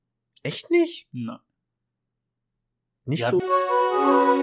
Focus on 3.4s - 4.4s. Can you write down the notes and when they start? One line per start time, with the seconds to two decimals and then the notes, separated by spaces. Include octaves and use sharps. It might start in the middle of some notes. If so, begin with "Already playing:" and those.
Already playing: F#4
3.48 C#5
3.70 B4
3.91 C#4 G#4
4.05 C#5
4.11 B4
4.24 B4